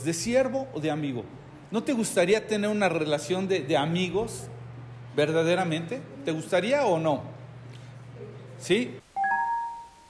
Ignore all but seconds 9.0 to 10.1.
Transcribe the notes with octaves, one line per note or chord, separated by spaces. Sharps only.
G5
G#6
A#5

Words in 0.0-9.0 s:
¿De siervo o de amigo? ¿No te gustaría tener una relación de, de amigos verdaderamente? ¿Te gustaría o no? ¿Sí?